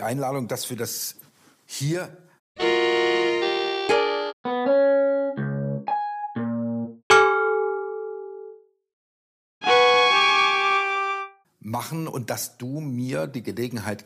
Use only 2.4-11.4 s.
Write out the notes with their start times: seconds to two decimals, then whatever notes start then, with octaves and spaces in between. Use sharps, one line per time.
2.59 F4 F#4 A#4 D#5
3.42 G4
3.89 D4 G#4 A#4 D5
4.45 B3
4.66 C#4
5.37 C#2
5.88 G#5
6.36 A#2
7.10 G4 A4 G#5 D6 F6 C#7
9.64 B4 F#5 G#5 C#6
10.12 G4 D6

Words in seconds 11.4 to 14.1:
machen und dass du mir die Gelegenheit